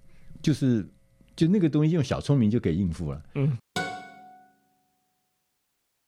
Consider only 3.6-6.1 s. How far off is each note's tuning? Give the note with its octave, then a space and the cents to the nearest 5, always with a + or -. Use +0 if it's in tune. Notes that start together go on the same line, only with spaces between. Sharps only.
F#5 +0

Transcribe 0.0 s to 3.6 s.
就是就那个东西用小聪明就可以应付了。嗯。